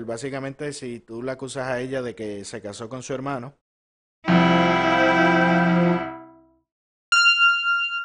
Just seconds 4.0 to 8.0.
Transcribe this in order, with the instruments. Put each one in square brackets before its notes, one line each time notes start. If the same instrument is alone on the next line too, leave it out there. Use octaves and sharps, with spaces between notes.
[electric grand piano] C2 [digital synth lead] F3 [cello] E4 [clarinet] G5
[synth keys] F6